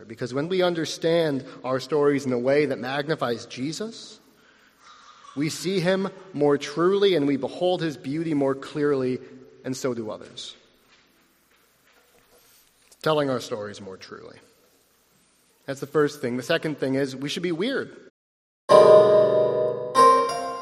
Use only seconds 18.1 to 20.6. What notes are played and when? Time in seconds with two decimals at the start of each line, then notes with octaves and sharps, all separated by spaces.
18.69 F#2 B2 D3 G3 G#3 B3
19.95 C4 A#4 C5 C#5
20.29 F5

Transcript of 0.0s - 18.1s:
Because when we understand our stories in a way that magnifies Jesus, we see him more truly and we behold his beauty more clearly, and so do others. Telling our stories more truly. That's the first thing. The second thing is we should be weird.